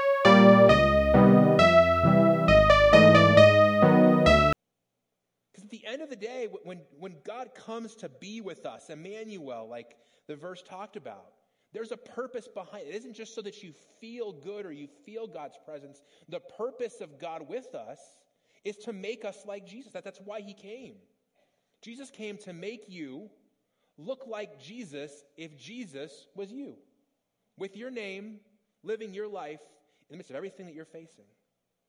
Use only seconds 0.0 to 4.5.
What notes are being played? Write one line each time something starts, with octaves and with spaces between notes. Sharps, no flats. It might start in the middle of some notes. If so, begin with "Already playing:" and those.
Already playing: C#5
A#2 G3 A#3 D5
C#2 D#5
C3 D#3 G3 B3
F2 E5
C3 E3 G3
G#1 D#5
D5
G#2 E3 A3 D#5
D5
G#2 D#5
D#3 F#3 B3
D2 E5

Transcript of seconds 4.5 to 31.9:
Because at the end of the day, when, when God comes to be with us, Emmanuel, like the verse talked about, there's a purpose behind it. It isn't just so that you feel good or you feel God's presence. The purpose of God with us is to make us like Jesus. That, that's why he came. Jesus came to make you look like Jesus if Jesus was you, with your name, living your life in the midst of everything that you're facing.